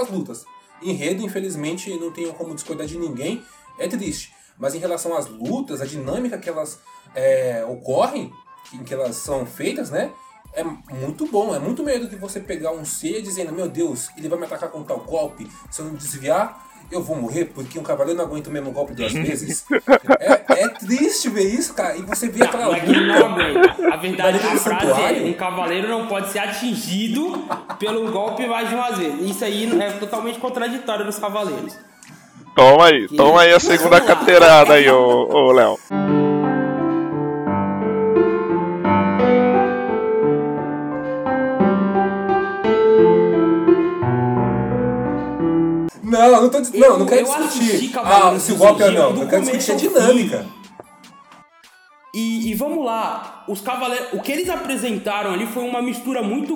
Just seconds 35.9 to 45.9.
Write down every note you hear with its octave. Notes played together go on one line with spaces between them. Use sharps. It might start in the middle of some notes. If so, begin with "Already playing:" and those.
Already playing: D3 G3
D3
C4
E4
D3
G2
A3
F4
F3
G2
B3
G4
A3
D3
D4
C5
C4
G3
G4
G4
A3
F3
E4
F4
B2
C2
B3
D4
E3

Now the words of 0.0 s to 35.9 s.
às lutas. Enredo, infelizmente, não tenho como discordar de ninguém, é triste. Mas em relação às lutas, a dinâmica que elas é, ocorrem, em que elas são feitas, né? É muito bom, é muito melhor do que você pegar um ser dizendo, meu Deus, ele vai me atacar com tal golpe, se eu não desviar, eu vou morrer, porque um cavaleiro não aguenta o mesmo golpe duas vezes. é, é triste ver isso, cara, e você vê aquela é ele não aguenta. A verdade da do frase é: um cavaleiro não pode ser atingido pelo golpe mais de uma vez. Isso aí é totalmente contraditório dos cavaleiros. Toma aí, toma aí a Mas segunda carteirada aí, ô, ô Léo.